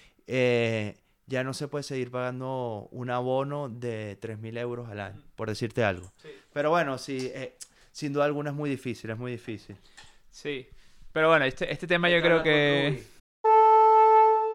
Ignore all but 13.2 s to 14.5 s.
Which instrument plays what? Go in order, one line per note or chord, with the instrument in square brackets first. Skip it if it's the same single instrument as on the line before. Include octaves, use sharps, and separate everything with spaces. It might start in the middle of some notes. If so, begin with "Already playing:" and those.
[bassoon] A4